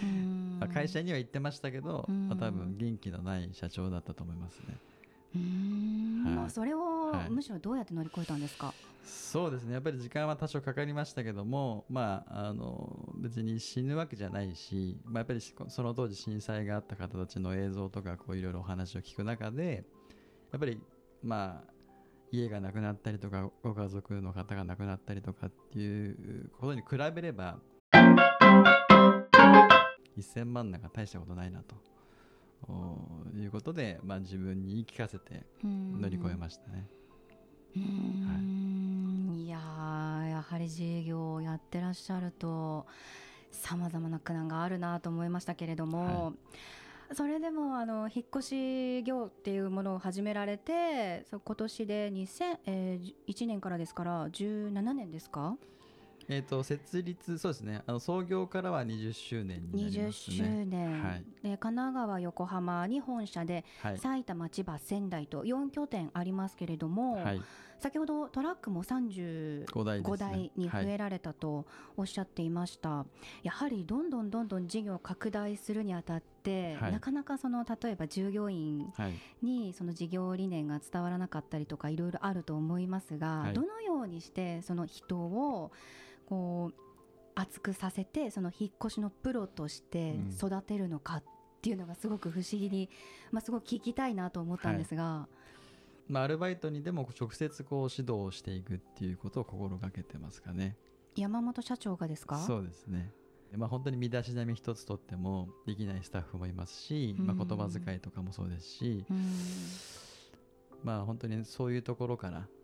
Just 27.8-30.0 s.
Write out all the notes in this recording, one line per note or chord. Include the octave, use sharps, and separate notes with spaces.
F3 A#3 C#4 E5 G5
C#5 F5
G3 C4 C5 E5
C#5 F5
G3 C4 C5 E5
C5
G3 C#4 A#4 C#5
G#4 C5
C5 E5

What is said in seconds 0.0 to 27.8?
ま あ会社には行ってましたけど、まあ、多分元気のない社長だったと思いますね。うん。はい、まあそれをむしろどうやって乗り越えたんですか、はい、そうですね。やっぱり時間は多少かかりましたけども、まあ、あの別に死ぬわけじゃないし、まあ、やっぱりその当時震災があった方たちの映像とかこういろいろお話を聞く中でやっぱりまあ家がなくなったりとかご家族の方が亡くなったりとかっていうことに比べれば